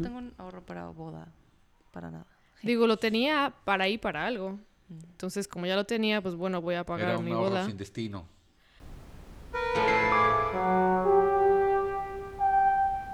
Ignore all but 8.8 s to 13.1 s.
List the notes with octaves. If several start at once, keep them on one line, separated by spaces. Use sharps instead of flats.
A#4 B4
A2 F3
E4 B4 E5 A5 C7
G#4 D6
F#3
G4
G5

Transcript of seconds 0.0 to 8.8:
tengo un ahorro para boda, para nada. digo, lo tenía para ir para algo. Entonces, como ya lo tenía, pues bueno, voy a pagar Era un mi ahorro boda. sin destino.